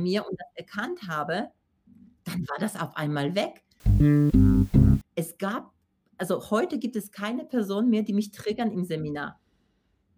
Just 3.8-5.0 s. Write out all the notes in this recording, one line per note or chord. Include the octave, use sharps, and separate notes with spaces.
G#1 G2
D3
F#1 G2 C4
D1 C#2 G#2 C3